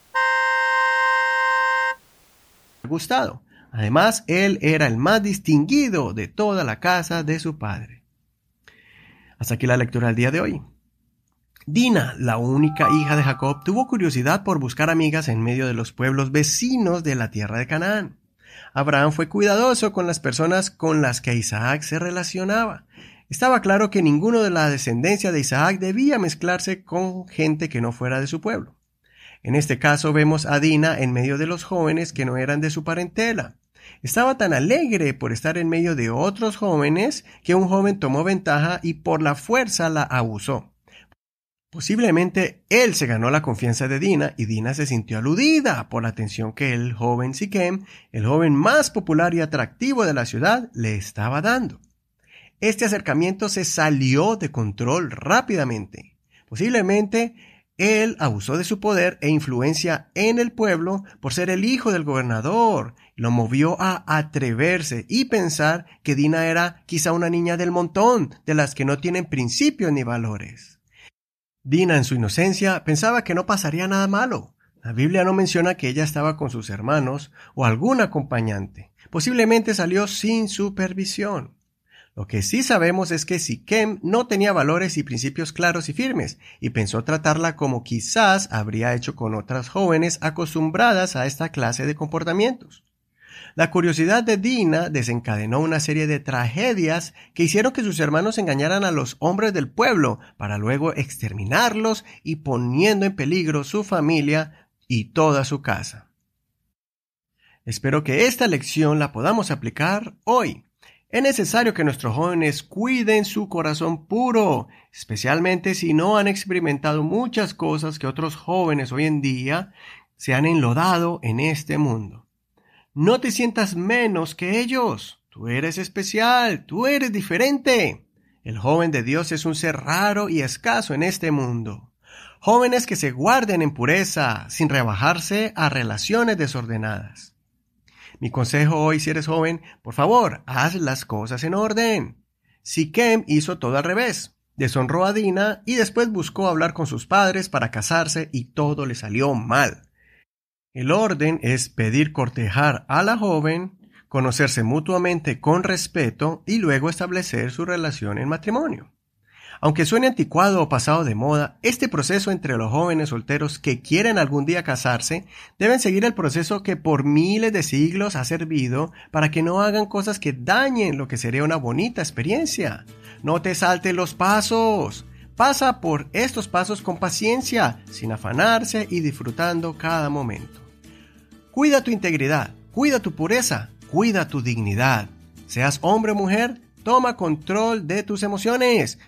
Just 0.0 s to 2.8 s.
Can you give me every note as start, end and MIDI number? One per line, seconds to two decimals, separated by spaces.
0.15 1.91 72
0.15 1.91 82
0.15 1.91 84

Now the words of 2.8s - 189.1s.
gustado. Además, él era el más distinguido de toda la casa de su padre. Hasta aquí la lectura del día de hoy. Dina, la única hija de Jacob, tuvo curiosidad por buscar amigas en medio de los pueblos vecinos de la tierra de Canaán. Abraham fue cuidadoso con las personas con las que Isaac se relacionaba. Estaba claro que ninguno de la descendencia de Isaac debía mezclarse con gente que no fuera de su pueblo. En este caso vemos a Dina en medio de los jóvenes que no eran de su parentela. Estaba tan alegre por estar en medio de otros jóvenes que un joven tomó ventaja y por la fuerza la abusó. Posiblemente él se ganó la confianza de Dina y Dina se sintió aludida por la atención que el joven Siquem, el joven más popular y atractivo de la ciudad, le estaba dando. Este acercamiento se salió de control rápidamente. Posiblemente él abusó de su poder e influencia en el pueblo por ser el hijo del gobernador. Lo movió a atreverse y pensar que Dina era quizá una niña del montón, de las que no tienen principios ni valores. Dina, en su inocencia, pensaba que no pasaría nada malo. La Biblia no menciona que ella estaba con sus hermanos o algún acompañante. Posiblemente salió sin supervisión. Lo que sí sabemos es que Siquem no tenía valores y principios claros y firmes, y pensó tratarla como quizás habría hecho con otras jóvenes acostumbradas a esta clase de comportamientos. La curiosidad de Dina desencadenó una serie de tragedias que hicieron que sus hermanos engañaran a los hombres del pueblo para luego exterminarlos y poniendo en peligro su familia y toda su casa. Espero que esta lección la podamos aplicar hoy. Es necesario que nuestros jóvenes cuiden su corazón puro, especialmente si no han experimentado muchas cosas que otros jóvenes hoy en día se han enlodado en este mundo. No te sientas menos que ellos. Tú eres especial, tú eres diferente. El joven de Dios es un ser raro y escaso en este mundo. Jóvenes que se guarden en pureza, sin rebajarse a relaciones desordenadas. Mi consejo hoy, si eres joven, por favor, haz las cosas en orden. Siquem hizo todo al revés. Deshonró a Dina y después buscó hablar con sus padres para casarse y todo le salió mal. El orden es pedir cortejar a la joven, conocerse mutuamente con respeto y luego establecer su relación en matrimonio. Aunque suene anticuado o pasado de moda, este proceso entre los jóvenes solteros que quieren algún día casarse deben seguir el proceso que por miles de siglos ha servido para que no hagan cosas que dañen lo que sería una bonita experiencia. No te salten los pasos. Pasa por estos pasos con paciencia, sin afanarse y disfrutando cada momento. Cuida tu integridad, cuida tu pureza, cuida tu dignidad. Seas hombre o mujer, Toma control de tus emociones.